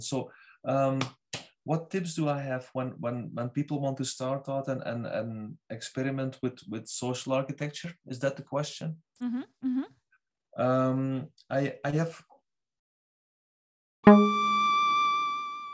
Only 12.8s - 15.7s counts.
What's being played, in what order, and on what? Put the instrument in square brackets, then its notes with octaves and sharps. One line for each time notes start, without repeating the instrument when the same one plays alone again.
[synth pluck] G#3 [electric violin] D6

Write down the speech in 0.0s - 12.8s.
So, um, what tips do I have when when when people want to start out and and, and experiment with with social architecture? Is that the question? Mm-hmm, mm-hmm. Um, I I have